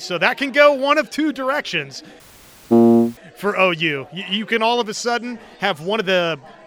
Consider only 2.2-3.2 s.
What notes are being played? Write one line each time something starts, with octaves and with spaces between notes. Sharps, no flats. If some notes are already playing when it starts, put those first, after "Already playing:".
A#2